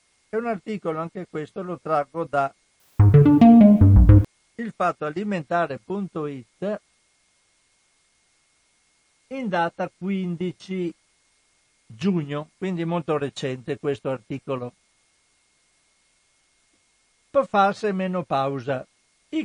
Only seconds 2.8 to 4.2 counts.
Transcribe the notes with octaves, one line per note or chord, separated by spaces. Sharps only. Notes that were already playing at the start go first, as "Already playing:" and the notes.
G#2
D3
D4
A#3
G#3
G2
B1
G#2